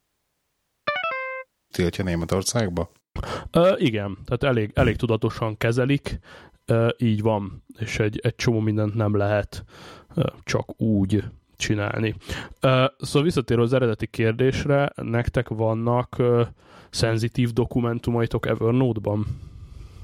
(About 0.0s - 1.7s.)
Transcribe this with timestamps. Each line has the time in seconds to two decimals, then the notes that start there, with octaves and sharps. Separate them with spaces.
0.88 D5
0.96 F#5
1.04 E5
1.11 C5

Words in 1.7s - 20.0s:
tiltja Németországba? Uh, igen, tehát elég, elég tudatosan kezelik, uh, így van, és egy, egy csomó mindent nem lehet uh, csak úgy csinálni. Uh, szóval visszatérve az eredeti kérdésre, nektek vannak uh, szenzitív dokumentumaitok Evernote-ban?